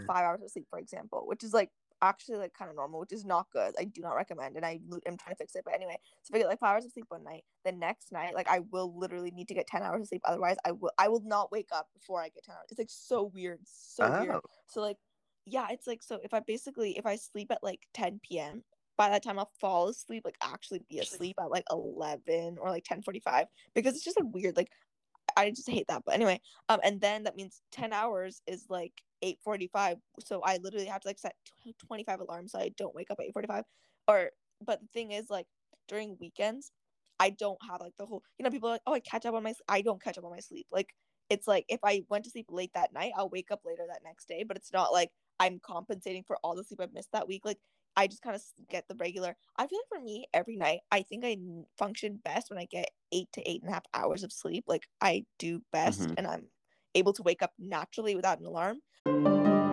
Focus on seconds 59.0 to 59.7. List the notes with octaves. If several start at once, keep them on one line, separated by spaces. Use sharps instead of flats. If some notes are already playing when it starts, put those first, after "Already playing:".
D3 C5
G3 D5
G3 D#5